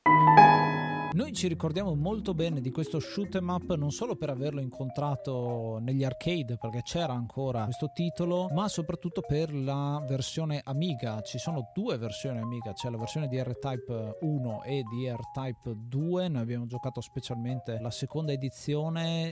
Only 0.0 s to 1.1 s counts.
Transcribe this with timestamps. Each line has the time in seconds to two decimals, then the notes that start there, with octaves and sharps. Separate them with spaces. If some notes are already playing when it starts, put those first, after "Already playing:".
0.06 D#3 B5
0.27 A5
0.37 G#3 G#5